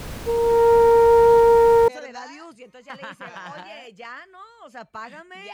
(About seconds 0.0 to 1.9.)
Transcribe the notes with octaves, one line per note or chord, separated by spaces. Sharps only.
A#4